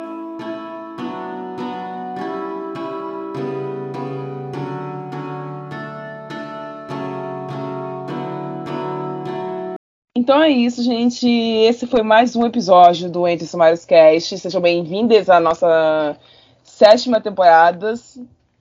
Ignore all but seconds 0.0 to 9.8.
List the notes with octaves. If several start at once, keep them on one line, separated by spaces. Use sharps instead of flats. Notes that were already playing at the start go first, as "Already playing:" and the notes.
Already playing: A3 C#4 E4
A3 C#4 E4
F#3 B3 D4 F#4
F#3 B3 D4 F#4
G3 C#4 E4
G3 C#4 E4
C#3 G3 B3
C#3 G3 B3
D3 F#3 C#4
D3 F#3 C#4
A3 D4 A4
A3 D4 A4
C#3 F#3 A3 C#4
C#3 F#3 A3 C#4
D3 F#3 B3 E4
D3 F#3 B3 E4
F#3 A3 E4